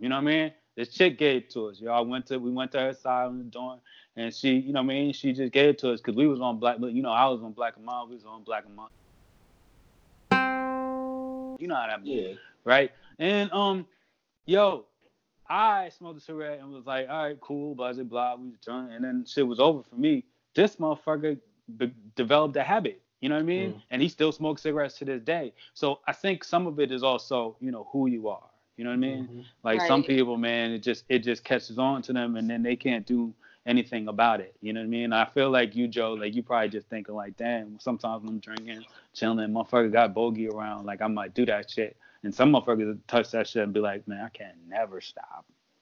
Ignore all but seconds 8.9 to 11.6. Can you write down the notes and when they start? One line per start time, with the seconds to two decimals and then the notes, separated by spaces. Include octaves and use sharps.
10.31 C4 C5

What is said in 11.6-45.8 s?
You know how that Yeah. right? And um, yo, I smoked a cigarette and was like, all right, cool, blah blah blah. We was done, and then shit was over for me. This motherfucker be- developed a habit. You know what I mean? Mm. And he still smokes cigarettes to this day. So I think some of it is also, you know, who you are. You know what I mean? Mhm. Like some people, man, it just it just catches on to them, and then they can't do anything about it. You know what I mean? I feel like you, Joe, like you probably just thinking like, damn. Sometimes when I'm drinking, chilling, motherfucker got bogey around, like I might do that shit. And some motherfuckers touch that shit and be like, man, I can never stop.